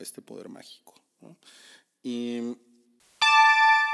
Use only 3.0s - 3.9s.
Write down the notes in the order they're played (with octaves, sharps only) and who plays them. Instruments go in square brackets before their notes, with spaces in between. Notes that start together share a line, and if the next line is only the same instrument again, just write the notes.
[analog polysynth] A5 D6